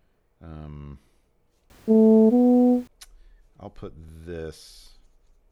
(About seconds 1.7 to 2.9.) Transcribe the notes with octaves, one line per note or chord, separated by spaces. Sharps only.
A3
B3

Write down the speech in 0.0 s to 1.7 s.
Um,